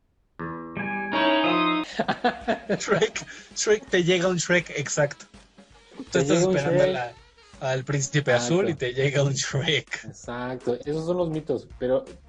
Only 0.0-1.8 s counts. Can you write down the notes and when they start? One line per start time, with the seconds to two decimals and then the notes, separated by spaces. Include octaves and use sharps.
0.39 E2
0.77 G3 G#5
1.13 C#4 D#4 E4 A#4 C#5 G#5
1.44 F3 D#5 E5 C6 D#6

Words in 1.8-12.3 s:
Shrek, Shrek, te llega un Shrek, exacto. Tú estás esperando a Shrek. la- al príncipe Exacto. azul y te llega un Shrek. Exacto, esos son los mitos, pero